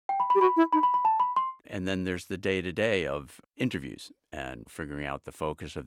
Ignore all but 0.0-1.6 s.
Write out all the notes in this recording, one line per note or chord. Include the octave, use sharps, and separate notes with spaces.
G5
B5
B5
G4
F#4 B5
E4
D#4 B5
B5
B5
A5
B5
C6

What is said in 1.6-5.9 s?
And then there's the day to day of interviews and figuring out the focus of